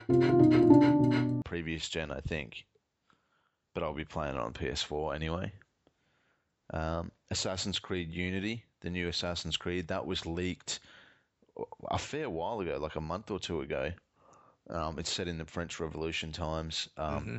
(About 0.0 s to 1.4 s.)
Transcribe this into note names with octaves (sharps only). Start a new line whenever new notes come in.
C3 F4
D#3 F4
B2 D#4
F4
D#4
C3 D4
D#3
B2